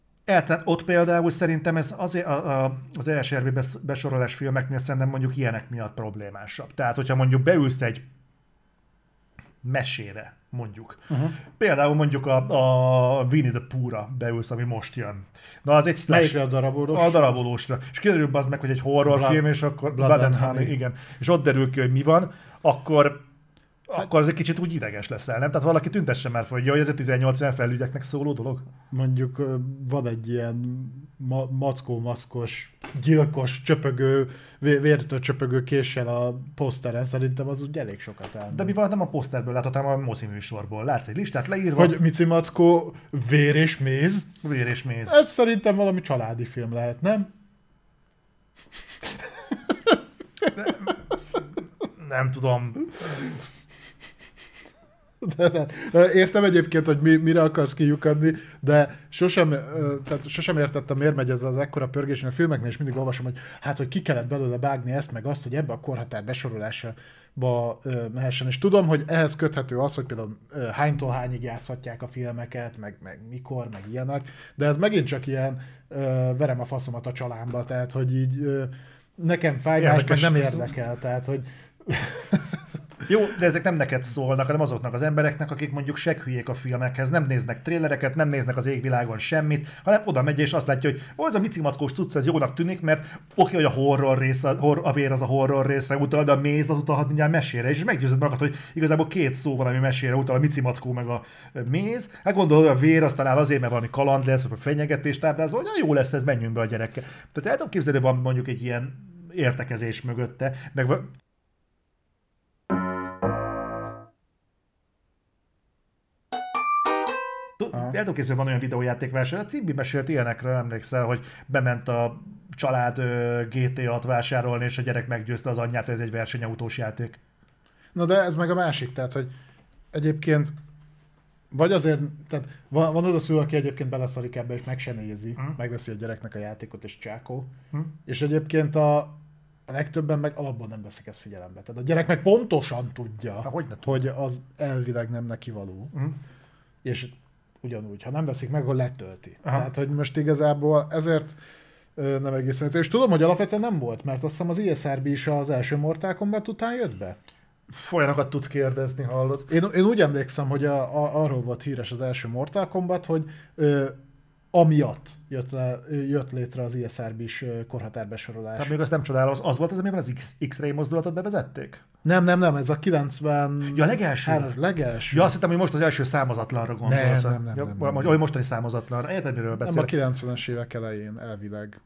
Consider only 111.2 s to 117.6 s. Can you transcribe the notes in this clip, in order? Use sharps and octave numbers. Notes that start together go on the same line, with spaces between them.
F#2
A1
F#5
D6
D#4 G4 B4 A#5
C5 B5